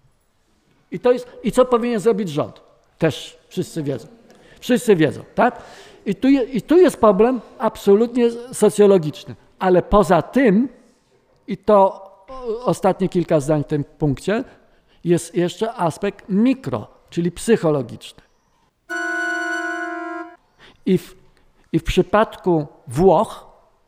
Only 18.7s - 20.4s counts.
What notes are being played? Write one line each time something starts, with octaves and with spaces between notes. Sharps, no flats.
E4 F4 F#6